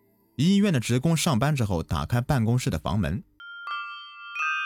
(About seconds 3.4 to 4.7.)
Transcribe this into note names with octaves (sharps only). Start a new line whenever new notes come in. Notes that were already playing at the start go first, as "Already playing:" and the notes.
Already playing: F6
D6 F6
D#7
D#6 G6 E7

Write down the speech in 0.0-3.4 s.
医院的职工上班之后，打开办公室的房门，